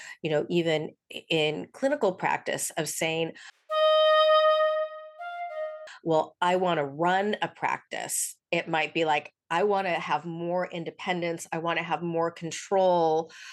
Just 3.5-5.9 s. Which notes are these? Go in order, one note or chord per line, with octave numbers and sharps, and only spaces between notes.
D#5
F5
D#5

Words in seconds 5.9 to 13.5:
well i want to run a practice. It might be like I want to have more independence. I want to have more control.